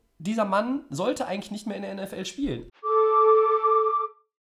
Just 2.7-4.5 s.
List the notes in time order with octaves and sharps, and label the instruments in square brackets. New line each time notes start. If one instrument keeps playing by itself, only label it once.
[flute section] A4 D6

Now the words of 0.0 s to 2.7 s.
Dieser Mann sollte eigentlich nicht mehr in der NFL spielen.